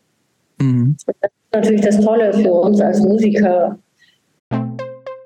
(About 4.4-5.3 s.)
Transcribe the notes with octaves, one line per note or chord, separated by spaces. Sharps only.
B2 A3 C4
C5
C5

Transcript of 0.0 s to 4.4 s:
Mhm. natürlich das Tolle für uns als Musiker,